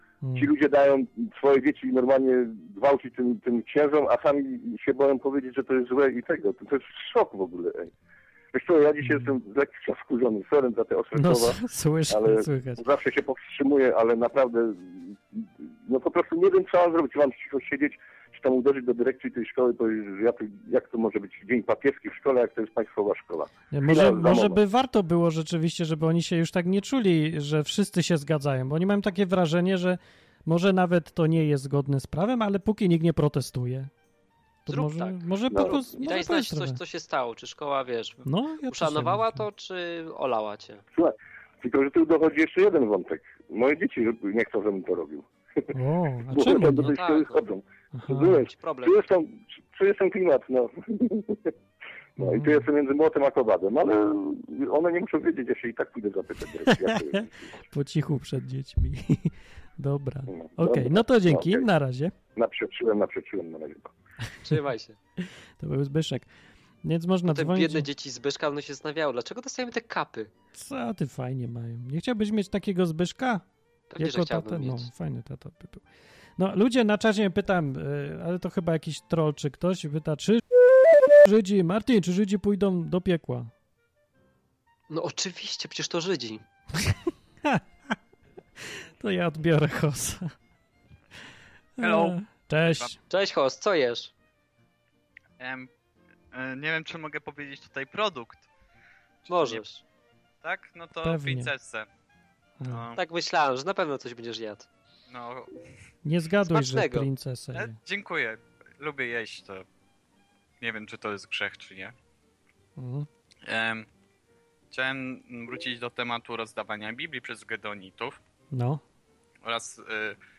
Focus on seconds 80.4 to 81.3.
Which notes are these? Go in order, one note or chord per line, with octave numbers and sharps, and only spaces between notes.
B4
C5
E5
D5
C5
D5